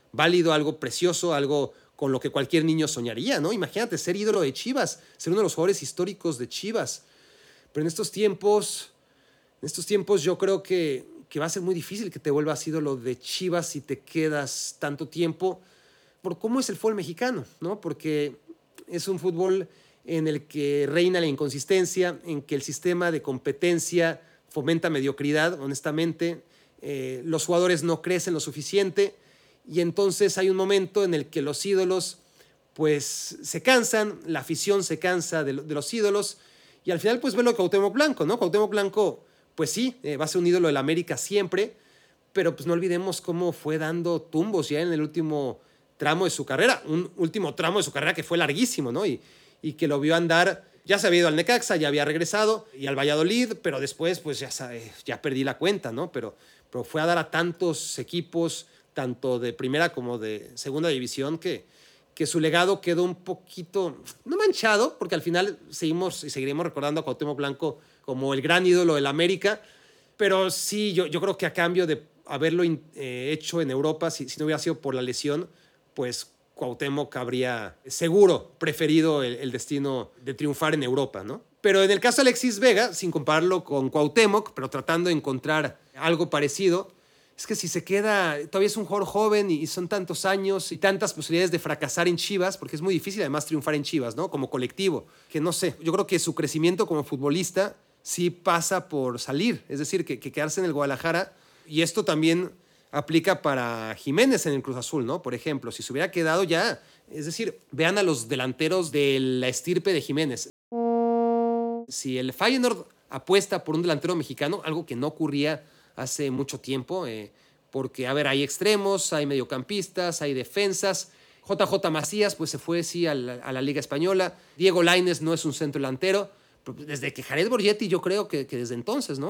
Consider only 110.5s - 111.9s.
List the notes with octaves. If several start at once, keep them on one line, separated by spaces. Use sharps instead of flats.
A#3